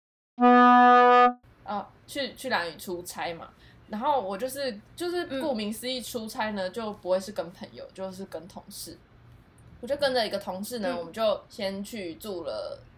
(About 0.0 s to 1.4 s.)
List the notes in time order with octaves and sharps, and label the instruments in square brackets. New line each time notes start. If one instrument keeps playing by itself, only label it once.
[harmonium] B3